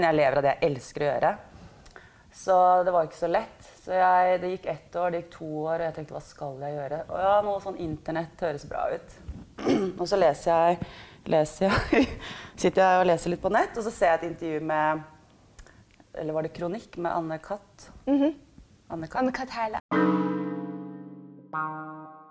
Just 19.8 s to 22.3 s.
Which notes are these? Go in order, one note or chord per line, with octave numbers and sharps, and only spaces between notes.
C#3 F#3 C4 D4 D#4 A4 B4
D#3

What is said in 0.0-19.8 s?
Jeg lever av det jeg elsker å gjøre. Så det var ikke så lett. Så jeg, det gikk ett år, det gikk to år, og jeg tenkte hva skal jeg gjøre? Og ja, noe sånn internett høres bra ut. og så leser jeg, leser jeg Sitter jeg og leser litt på nett, og så ser jeg et intervju med eller var det kronikk med Anne Katt? Mm -hmm. Anne Katt, Anne Katt Herle.